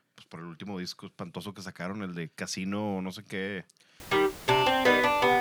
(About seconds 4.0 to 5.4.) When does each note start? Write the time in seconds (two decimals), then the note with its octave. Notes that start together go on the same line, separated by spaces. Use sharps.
4.11 D#3 G3
4.48 C3 D4
4.66 C4
4.85 D#3 G3 B3
5.04 D4
5.22 C3 B3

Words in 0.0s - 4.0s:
Pues por el último disco espantoso que sacaron, el de Casino, no sé qué.